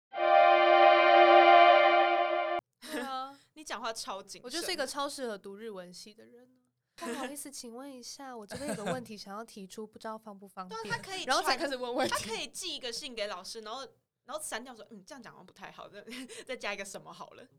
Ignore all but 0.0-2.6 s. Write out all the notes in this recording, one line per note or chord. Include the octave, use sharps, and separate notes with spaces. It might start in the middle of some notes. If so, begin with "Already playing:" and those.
F4 D5 D#5 F5 G5